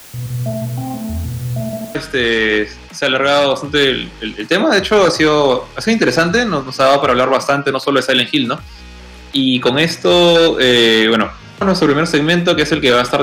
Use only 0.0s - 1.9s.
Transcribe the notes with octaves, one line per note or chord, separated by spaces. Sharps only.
B2
B2
A3
B2
C4
A3
E2
B2
B2
A3
A3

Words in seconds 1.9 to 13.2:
este, se ha alargado bastante el, el- el tema, de hecho ha sido, ha sido interesante, nos, nos ha dado para hablar bastante, no solo de Silent Hill, ¿no? Y con esto, eh, bueno, nuestro primer segmento, que es el que va a estar